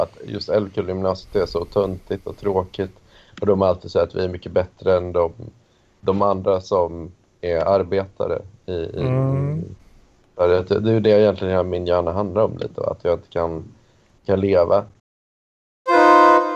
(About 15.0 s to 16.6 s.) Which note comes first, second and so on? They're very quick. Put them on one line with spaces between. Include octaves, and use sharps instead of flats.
C5 F4 B4 D#4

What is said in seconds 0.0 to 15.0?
Att just Älvkullegymnasiet är så töntigt och tråkigt. Och de har alltid sagt att vi är mycket bättre än de, de andra som är arbetare i, i mm. Det är ju det egentligen min hjärna handlar om lite. Att jag inte kan, kan leva